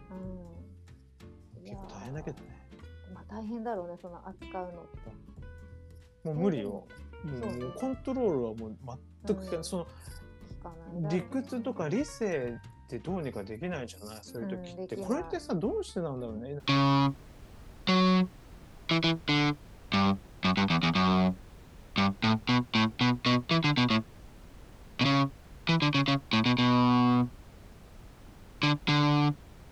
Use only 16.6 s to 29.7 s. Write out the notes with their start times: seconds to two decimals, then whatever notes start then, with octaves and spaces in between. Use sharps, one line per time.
16.69 C#3
17.89 F#3
18.91 E3
19.04 E3
19.29 D3
19.93 G2
20.45 F#2
20.57 G2
20.70 E2
20.83 E2
20.95 F#2
21.98 G2
22.24 A2
22.49 B2
22.75 A2
23.01 B2
23.26 B2
23.51 E3
23.64 D3
23.77 B2
23.90 A2
25.01 B2
25.05 C#3
25.69 E3
25.82 D3
25.95 C#3
26.08 C#3
26.33 A2
26.46 B2
26.58 B2
28.63 D3
28.89 D3